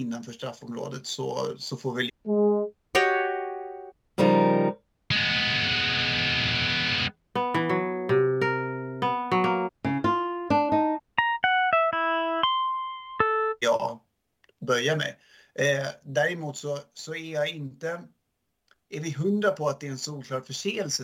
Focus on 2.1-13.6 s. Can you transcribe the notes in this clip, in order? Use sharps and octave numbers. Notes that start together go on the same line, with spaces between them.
G#3
F#4 G4 C#5 D#5
C#3 F3 G3 D#4 A#4
G#3 B3
B3
E3
F#3
C3
A#4
B3
F#3
A#3
C#3
F4
D4
D#4
A#5
F#5
E5
E4
C6
A4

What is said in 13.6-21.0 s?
jag böja mig. Eh, däremot så, så är jag inte... Är vi hundra på att det är en solklar förseelse